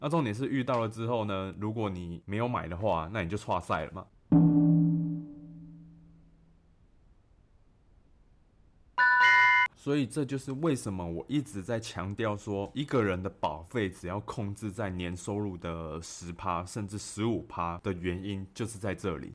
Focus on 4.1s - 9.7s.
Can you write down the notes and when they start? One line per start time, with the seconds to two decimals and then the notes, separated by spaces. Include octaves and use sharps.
4.32 E3 C#4 D4
8.98 B5 F#6 A6
9.20 B5 F#6 A#6 C7 F#7